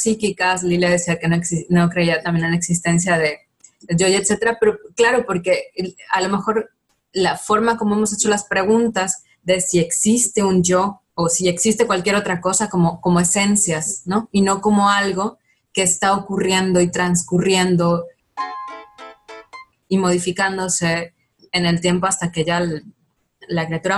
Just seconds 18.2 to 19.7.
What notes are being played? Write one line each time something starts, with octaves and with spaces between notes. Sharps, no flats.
C#4 F#4 A4 G#5 C6
C#4 E4 A4
C4 E4 A4
C#4 E4 A4
C6